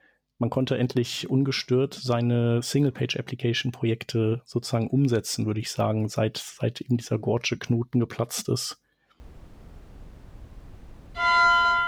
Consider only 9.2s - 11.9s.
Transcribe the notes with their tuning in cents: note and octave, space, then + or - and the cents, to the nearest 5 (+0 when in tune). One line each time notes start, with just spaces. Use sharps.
F5 -10 B5 +40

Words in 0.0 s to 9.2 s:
man konnte endlich ungestört seine Single-Page-Application-Projekte sozusagen umsetzen, würde ich sagen, seit seit eben dieser Gorge Knoten geplatzt ist,